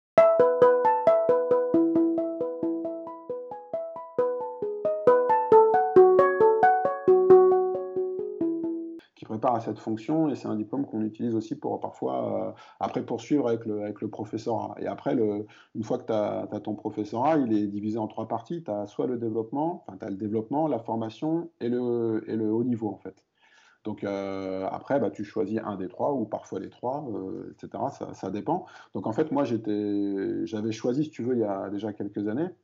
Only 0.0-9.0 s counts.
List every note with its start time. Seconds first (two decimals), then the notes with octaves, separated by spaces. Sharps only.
0.18 E5
0.40 B4
0.62 B4
0.85 A5
1.07 E5
1.29 B4
1.51 B4
1.74 E4
1.95 E4
2.18 E5
2.41 B4
2.63 E4
2.85 E5
3.07 B5
3.30 B4
3.51 G#5
3.74 E5
3.96 B5
4.19 B4
4.41 A5
4.62 G#4
4.85 D#5
5.07 B4
5.29 A5
5.52 A4
5.74 F#5
5.96 F#4
6.19 C#5
6.41 A4
6.63 F#5
6.85 C#5
7.08 F#4
7.30 F#4
7.52 F#5
7.75 C#5
7.96 F#4
8.19 G#4
8.41 E4
8.64 E4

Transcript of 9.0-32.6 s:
qui prépare à cette fonction et c'est un diplôme qu'on utilise aussi pour parfois, euh, après poursuivre avec le, avec le professorat. Et après, le, une fois que tu as, ton professorat, il est divisé en trois parties. Tu as soit le développement, enfin tu le développement, la formation et le, et le haut niveau en fait. Donc euh, après, bah, tu choisis un des trois ou parfois les trois, euh, etc. Ça, dépend. Donc en fait, moi, j'avais choisi, si tu veux, il y a déjà quelques années,